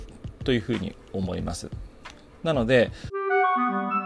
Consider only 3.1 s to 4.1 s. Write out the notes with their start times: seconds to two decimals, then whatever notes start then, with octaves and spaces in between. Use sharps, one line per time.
3.12 G4
3.30 F#5
3.43 C#6
3.57 B3
3.70 G3
3.91 E6